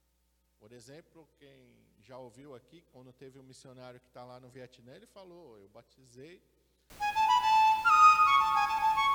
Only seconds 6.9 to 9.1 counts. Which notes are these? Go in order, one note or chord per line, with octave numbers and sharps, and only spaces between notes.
G#5
A5
B5
A5
F6
D#6
C#6
A5
G#5
A5
A5
C#6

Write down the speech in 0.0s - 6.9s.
Por exemplo, quem já ouviu aqui, quando teve um missionário que está lá no Vietnã, ele falou: Eu batizei